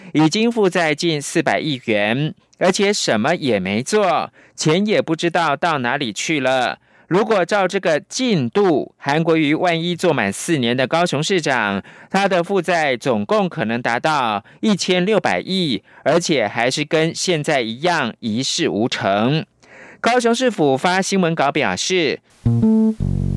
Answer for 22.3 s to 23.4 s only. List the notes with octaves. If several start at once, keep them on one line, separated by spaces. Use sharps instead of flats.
A#2
A3
F#1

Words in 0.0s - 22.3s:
已经负债近四百亿元，而且什么也没做，钱也不知道到哪里去了。如果照这个进度，韩国瑜万一做满四年的高雄市长，他的负债总共可能达到一千六百亿，而且还是跟现在一样一事无成。高雄市府发新闻稿表示。